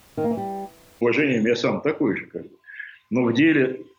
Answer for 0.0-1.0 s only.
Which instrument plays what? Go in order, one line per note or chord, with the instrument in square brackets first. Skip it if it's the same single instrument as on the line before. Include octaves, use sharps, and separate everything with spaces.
[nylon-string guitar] D#3
A#3
E3
G3